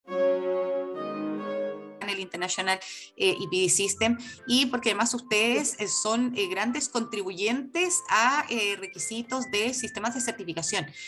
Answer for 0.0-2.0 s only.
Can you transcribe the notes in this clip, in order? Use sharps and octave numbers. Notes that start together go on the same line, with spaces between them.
F#3 C#4 C#5
C#5
D#3 G#3 B3 D#5
C#5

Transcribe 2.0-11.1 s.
en el International eh, EPD System y porque además ustedes eh, son grandes contribuyentes a requisitos de sistemas de certificación.